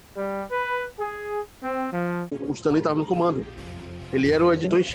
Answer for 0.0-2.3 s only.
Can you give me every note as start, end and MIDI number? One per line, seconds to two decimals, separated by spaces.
0.16 0.43 55
0.50 0.86 71
0.98 1.39 68
1.62 1.87 60
1.92 2.23 53